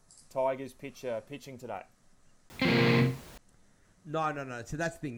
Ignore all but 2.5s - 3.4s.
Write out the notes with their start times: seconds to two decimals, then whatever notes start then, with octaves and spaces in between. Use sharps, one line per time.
2.62 C4
2.65 F3
2.68 A#3
2.72 C3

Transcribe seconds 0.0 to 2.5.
Tigers pitcher, pitching today?